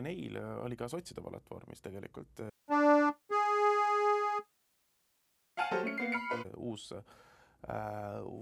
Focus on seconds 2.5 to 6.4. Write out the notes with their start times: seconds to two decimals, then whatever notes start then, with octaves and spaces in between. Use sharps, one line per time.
2.70 D4
3.31 G#4
5.57 F5 F#5 G#5 A5 F6 D#7
5.71 F#3 G4 A4 C5
5.83 A3 C#4 C#7
5.97 A#3 B3 C7
6.12 B5 F6 C#7
6.30 A#2 B4 B5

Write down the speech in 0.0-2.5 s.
neil, oli ka sotside platvormis tegelikult